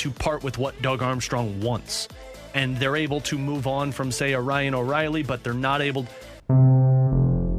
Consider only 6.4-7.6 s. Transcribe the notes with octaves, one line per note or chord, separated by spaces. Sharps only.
C3
F1